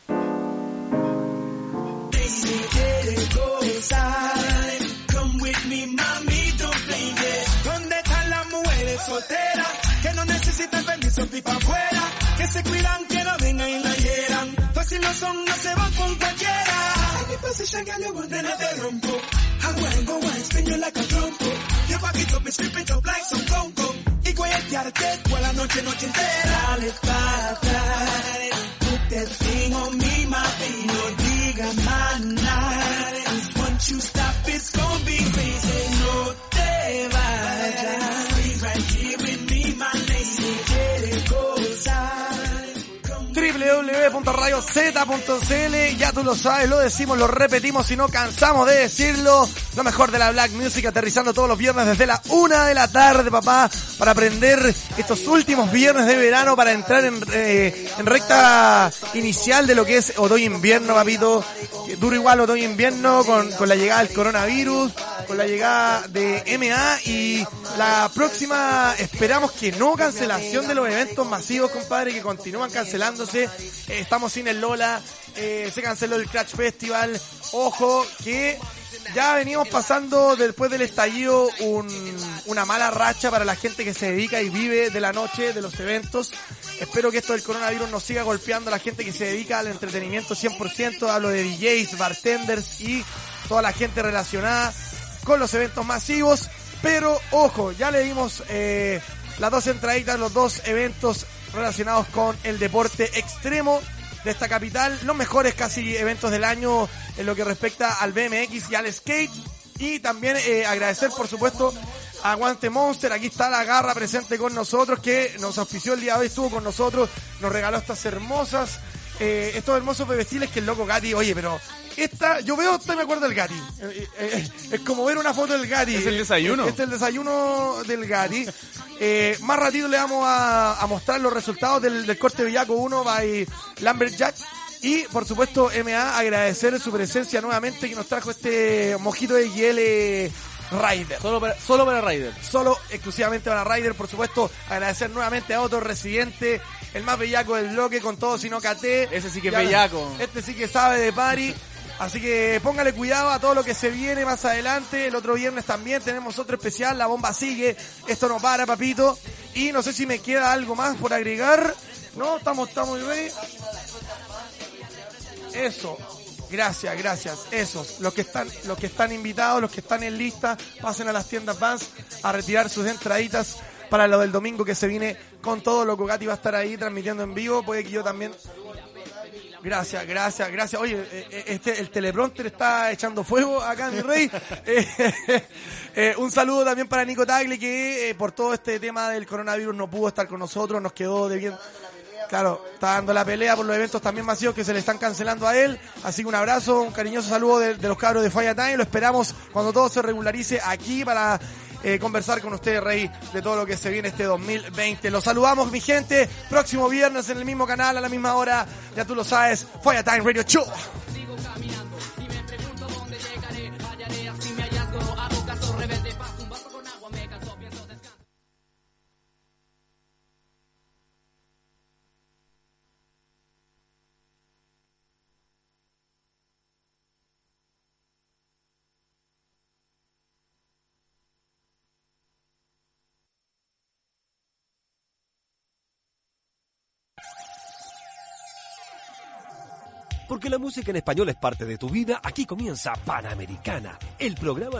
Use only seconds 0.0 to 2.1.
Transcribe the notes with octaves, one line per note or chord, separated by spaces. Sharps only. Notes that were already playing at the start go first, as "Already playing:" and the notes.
F3 G#3 B3 D4
C3 D#3 G#3 C4 D#4
D3 F3 A#3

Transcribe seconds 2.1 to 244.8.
Si quieres gozar, come with me, mami, don't it. ¿Dónde están las mujeres solteras? Que no necesitan permiso ni para afuera. Que se cuidan, que no vengan y la hieran. Pues no son, no se van con cualquiera. I wanna go and spin you like a trompo. Your back it up, strip it up like. Y guayatearte toda la noche, noche entera. Dale para atrás. Thing on me, mami, no diga más nada. Once you stop, it's gonna be crazy. No te vayas. www.radiocz.cl Ya tú lo sabes, lo decimos, lo repetimos y no cansamos de decirlo. Lo mejor de la Black Music aterrizando todos los viernes desde la una de la tarde, papá, para aprender estos últimos viernes de verano para entrar en, eh, en recta inicial de lo que es otoño-invierno, papito. Duro igual otoño-invierno con, con la llegada del coronavirus, con la llegada de MA y la próxima esperamos que no cancelación de los eventos masivos, compadre, que continúan cancelándose. Estamos sin el Lola, eh, se canceló el Crash Festival. Ojo que ya venimos pasando después del estallido un- una mala racha para la gente que se dedica y vive de la noche, de los eventos. Espero que esto del coronavirus no siga golpeando a la gente que se dedica al entretenimiento 100%. Hablo de DJs, bartenders y toda la gente relacionada con los eventos masivos. Pero ojo, ya le dimos eh, las dos entraditas, los dos eventos relacionados con el deporte extremo de esta capital, los mejores casi eventos del año en lo que respecta al BMX y al skate. Y también eh, agradecer, por supuesto, a Aguante Monster. Aquí está la garra presente con nosotros, que nos auspició el día de hoy, estuvo con nosotros, nos regaló estas hermosas, eh, estos hermosos bebestiles que el loco Gatti, oye, pero esta, yo veo, estoy me acuerdo del Gatti. Eh, eh, es como ver una foto del Gatti. Es el desayuno. Este es el desayuno del Gatti. Eh, más ratito le vamos a, a mostrar los resultados del, del corte Villaco 1 by Lumberjack. Y por supuesto, MA, agradecer su presencia nuevamente que nos trajo este mojito de hiel Rider. Solo para, solo para Rider. Solo exclusivamente para Rider, por supuesto, agradecer nuevamente a otro residente, el más bellaco del bloque, con todo sino KT. Ese sí que es bellaco. Este sí que sabe de pari. Así que póngale cuidado a todo lo que se viene más adelante. El otro viernes también tenemos otro especial. La bomba sigue. Esto no para, papito. Y no sé si me queda algo más por agregar. No, estamos, estamos ready. Eso. Gracias, gracias. Esos, los que están, los que están invitados, los que están en lista, pasen a las tiendas Vans a retirar sus entraditas para lo del domingo que se viene con todo. Loco Gatti va a estar ahí transmitiendo en vivo. Puede que yo también. Gracias, gracias, gracias. Oye, eh, eh, este, el teleprompter está echando fuego acá, mi rey. Eh, un saludo también para Nico Tagli, que eh, por todo este tema del coronavirus no pudo estar con nosotros, nos quedó de bien. Claro, está dando la pelea por los eventos también masivos que se le están cancelando a él. Así que un abrazo, un cariñoso saludo de, los cabros de Fire Time. Lo esperamos cuando todo se regularice aquí para eh, conversar con ustedes, Rey, de todo lo que se viene este 2020. Los saludamos, mi gente. Próximo viernes en el mismo canal, a la misma hora. Ya tú lo sabes, Fire Time Radio Show. Porque la música en español es parte de tu vida, aquí comienza Panamericana, el programa